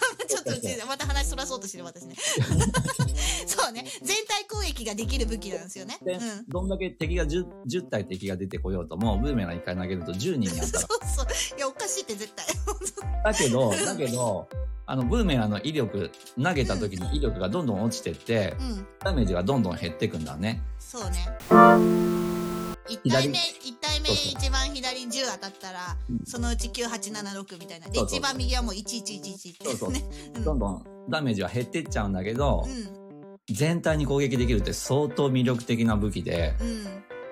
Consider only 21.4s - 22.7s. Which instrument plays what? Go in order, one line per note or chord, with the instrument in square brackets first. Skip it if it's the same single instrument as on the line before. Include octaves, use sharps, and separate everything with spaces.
[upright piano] F3 A3 [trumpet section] F4 A#4 D5 F5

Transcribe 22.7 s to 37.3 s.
1体目、1目一番左10当たったら、そのうち9876みたいな。で、一番右はもう1111ってね。そうそうねどんどんダメージは減ってっちゃうんだけど、全体に攻撃できるって相当魅力的な武器で、